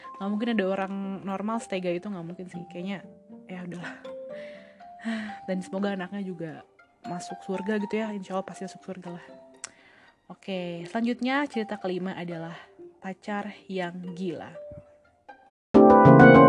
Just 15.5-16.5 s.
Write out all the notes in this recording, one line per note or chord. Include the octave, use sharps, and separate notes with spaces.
A3 C4 D4 E4 G4
B4
C#3 E3 A#3 C5
A#3 C4 F#5
C#4 C5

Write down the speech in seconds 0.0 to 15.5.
nggak mungkin ada orang normal stega itu nggak mungkin sih. Kayaknya ya udahlah. Dan semoga anaknya juga masuk surga gitu ya. Insya Allah pasti masuk surga lah. Oke selanjutnya cerita kelima adalah pacar yang gila.